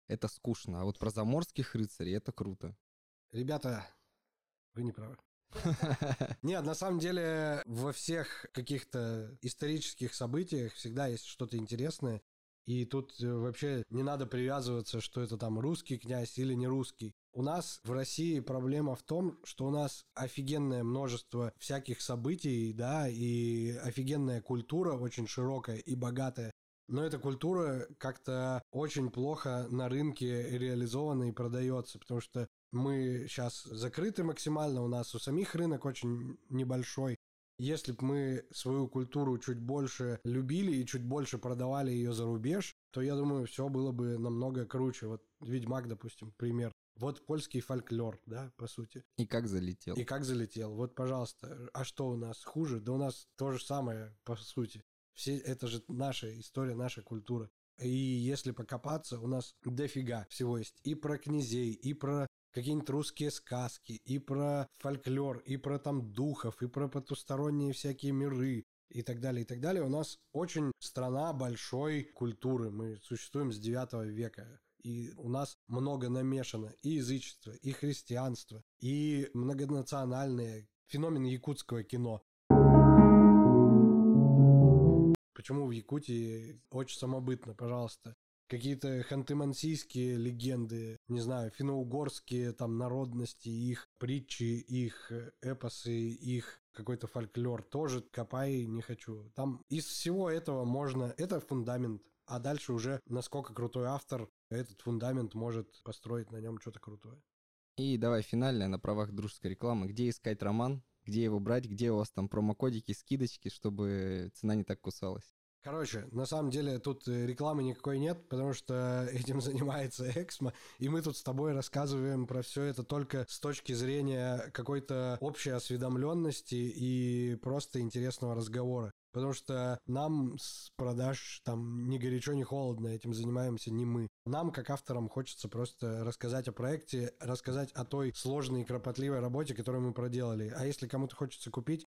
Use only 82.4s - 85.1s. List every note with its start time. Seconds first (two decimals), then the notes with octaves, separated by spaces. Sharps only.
82.50 C#2
82.74 D#4
82.97 G#3
83.20 D#4
83.44 B2
83.68 A3
83.91 A3
84.14 C#3
84.38 C#3
84.61 D#2
84.84 E3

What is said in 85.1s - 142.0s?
Почему в Якутии очень самобытно, пожалуйста. Какие-то ханты-мансийские легенды, не знаю, финно-угорские там народности, их притчи, их эпосы, их какой-то фольклор. Тоже копай не хочу. Там из всего этого можно... Это фундамент. А дальше уже, насколько крутой автор, этот фундамент может построить на нем что-то крутое. И давай финальное на правах дружеской рекламы. Где искать роман? Где его брать? Где у вас там промокодики, скидочки, чтобы цена не так кусалась? Короче, на самом деле тут э, рекламы никакой нет, потому что этим занимается Эксмо, и мы тут с тобой рассказываем про все это только с точки зрения какой-то общей осведомленности и просто интересного разговора. Потому что нам с продаж там ни горячо, ни холодно этим занимаемся не мы. Нам, как авторам, хочется просто рассказать о проекте, рассказать о той сложной и кропотливой работе, которую мы проделали. А если кому-то хочется купить,